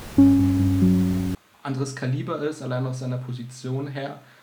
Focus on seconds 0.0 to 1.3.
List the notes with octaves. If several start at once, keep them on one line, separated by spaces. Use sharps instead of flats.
G2 C#4
G2
G2
F#3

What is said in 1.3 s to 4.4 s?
anderes Kaliber ist, allein aus seiner Position her.